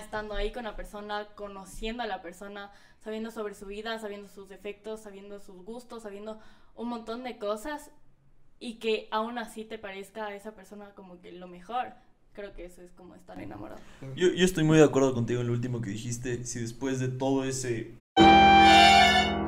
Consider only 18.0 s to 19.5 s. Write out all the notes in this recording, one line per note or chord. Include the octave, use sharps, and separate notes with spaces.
E1 C2 E3 G5
F5 F#5 A6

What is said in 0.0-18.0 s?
estando ahí con la persona, conociendo a la persona, sabiendo sobre su vida, sabiendo sus defectos, sabiendo sus gustos, sabiendo un montón de cosas y que aún así te parezca a esa persona como que lo mejor. Creo que eso es como estar enamorado. Yo, yo estoy muy de acuerdo contigo en lo último que dijiste. Si después de todo ese